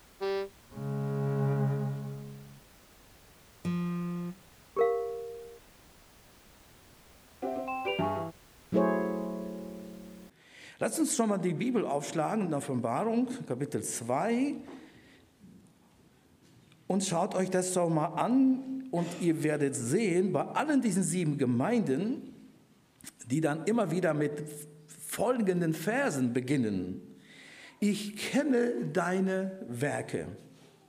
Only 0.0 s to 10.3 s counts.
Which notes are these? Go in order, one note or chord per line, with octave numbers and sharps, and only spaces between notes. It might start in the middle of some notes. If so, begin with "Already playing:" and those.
G3
C#3 G#3
F3
G4 A#4 F5
C4 G4 E5 F#5
C4
G5 C6 E7
G4 B4 D5 D7 F7
G2 G#4 E5 G#5 C#6
E3
F#3 A3 E4 G#4 C5 C#5